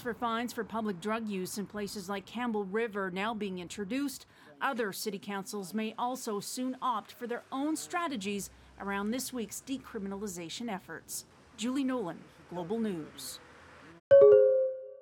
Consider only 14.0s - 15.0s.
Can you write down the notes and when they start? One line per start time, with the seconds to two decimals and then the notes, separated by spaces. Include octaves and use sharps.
14.11 C#5
14.21 G#4
14.32 C5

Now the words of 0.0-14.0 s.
for fines for public drug use in places like Campbell River now being introduced, other city councils may also soon opt for their own strategies around this week's decriminalization efforts. Julie Nolin, Global News.